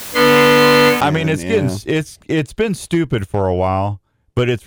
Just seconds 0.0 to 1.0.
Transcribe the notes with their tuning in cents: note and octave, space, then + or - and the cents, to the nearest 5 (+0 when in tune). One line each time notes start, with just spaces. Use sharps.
D3 +5 B3 -20 C6 -20